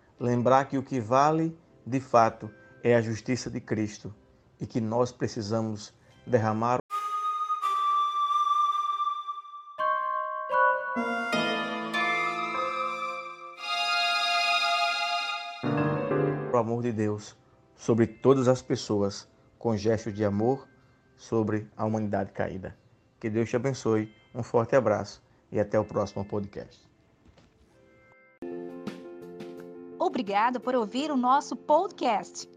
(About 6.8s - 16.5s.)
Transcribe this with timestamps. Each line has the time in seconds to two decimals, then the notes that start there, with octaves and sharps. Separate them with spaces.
6.91 D#6
7.62 D6
9.78 D#5 C6 C#6 G6
10.49 C5 D5 B5 C#6 F#6
10.96 A#3 F5
11.32 E3 A3 A4 D5 D#5
11.94 F4 D6 E6
12.54 C5 D6
13.61 F5 G#5 D#6 F6
15.63 B2 D3 A3 A#3 D4
15.77 G1 D#3 D5 C6 G#6 E7
15.94 B4 C#5
16.11 D3 C4 F4 G4 G#4 B4
16.32 A3